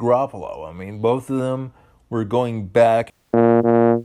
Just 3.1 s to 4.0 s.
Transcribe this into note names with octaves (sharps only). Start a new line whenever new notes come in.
A#2
A#2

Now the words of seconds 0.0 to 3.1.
Garoppolo. I mean, both of them were going back